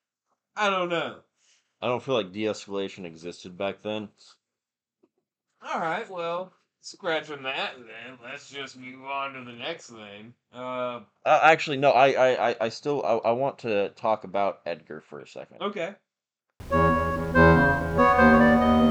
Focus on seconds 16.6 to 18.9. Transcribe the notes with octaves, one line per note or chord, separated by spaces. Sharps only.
E2 C#5
E2
E2
E2 C5
C#3
E2
B3 C#5
D#2 C5
C#5
B3 D5
D#2 D#5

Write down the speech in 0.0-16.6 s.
I don't know. I don't feel like de-escalation existed back then. All right, well, scratching that, then let's just move on to the next thing. Uh, Uh, actually, no. I, I, I- I still, I, I want to talk about Edgar for a second. okay.